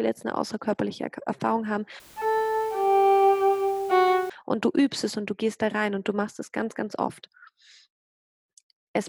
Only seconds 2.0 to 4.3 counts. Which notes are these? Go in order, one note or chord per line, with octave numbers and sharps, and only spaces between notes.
A4
G4
F#4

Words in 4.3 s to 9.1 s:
und du übst es und du gehst da rein und du machst es ganz, ganz oft. Es